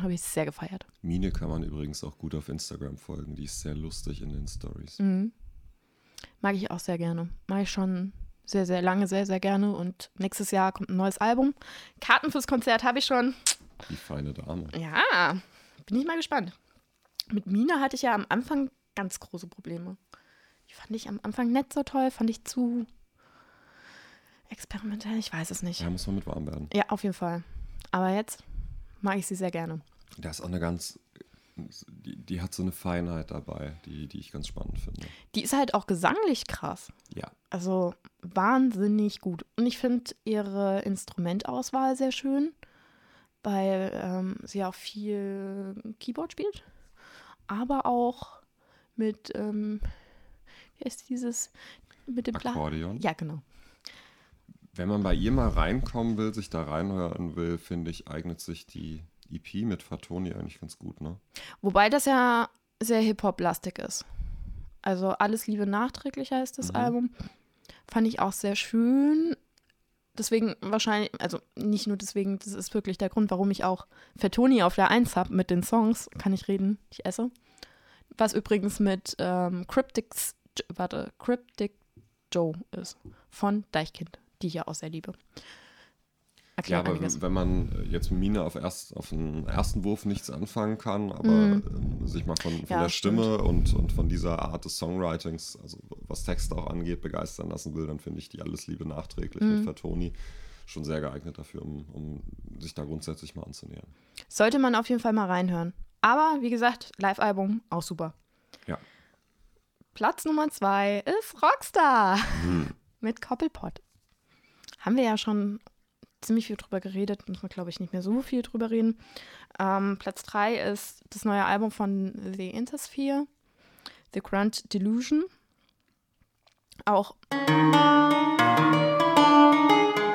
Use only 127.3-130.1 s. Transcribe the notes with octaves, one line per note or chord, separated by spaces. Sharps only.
C#4
D#3
D4
D#4
A#2
D#3
D5
E4
D4
D#4
G#4
G#3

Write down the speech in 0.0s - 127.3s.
Habe ich sehr gefeiert. Mine kann man übrigens auch gut auf Instagram folgen. Die ist sehr lustig in den Stories. Mhm. Mag ich auch sehr gerne. Mag ich schon sehr, sehr lange, sehr, sehr gerne. Und nächstes Jahr kommt ein neues Album. Karten fürs Konzert habe ich schon. Die feine Dame. Ja, bin ich mal gespannt. Mit Mina hatte ich ja am Anfang ganz große Probleme. Die fand ich am Anfang nicht so toll, fand ich zu experimentell, ich weiß es nicht. Da muss man mit warm werden. Ja, auf jeden Fall. Aber jetzt mag ich sie sehr gerne. Da ist auch eine ganz, die, die hat so eine Feinheit dabei, die, die ich ganz spannend finde. Die ist halt auch gesanglich krass. Ja. Also wahnsinnig gut. Und ich finde ihre Instrumentauswahl sehr schön, weil ähm, sie auch viel Keyboard spielt, aber auch mit, ähm, wie heißt dieses, mit dem Akkordeon. Ja, genau. Wenn man bei ihr mal reinkommen will, sich da reinhören will, finde ich, eignet sich die EP mit Fatoni eigentlich ganz gut, ne? Wobei das ja sehr Hip-Hop-lastig ist. Also Alles Liebe nachträglich heißt das Mhm. Album. Fand ich auch sehr schön. Deswegen wahrscheinlich, also nicht nur deswegen, das ist wirklich der Grund, warum ich auch Fettoni auf der 1 habe mit den Songs. Kann ich reden, ich esse. Was übrigens mit ähm, Cryptics, warte, Cryptic Joe ist. Von Deichkind, die ich ja auch sehr liebe. Ja, Erklärt aber wenn, wenn man äh, jetzt mit Mine auf, erst, auf den ersten Wurf nichts anfangen kann, aber Mhm. ähm, sich mal von, von Ja, der Stimme und, und von dieser Art des Songwritings, also was Texte auch angeht, begeistern lassen will, dann finde ich die Alles Liebe nachträglich Mhm. mit Fatoni schon sehr geeignet dafür, um, um sich da grundsätzlich mal anzunähern. Sollte man auf jeden Fall mal reinhören. Aber wie gesagt, Live-Album auch super. Ja. Platz Nummer zwei ist Rockstar Hm. mit Koppelpot. Haben wir ja schon ziemlich viel drüber geredet, müssen wir, glaube ich, nicht mehr so viel drüber reden. Ähm, Platz drei ist das neue Album von The Intersphere, The Grand Delusion. Auch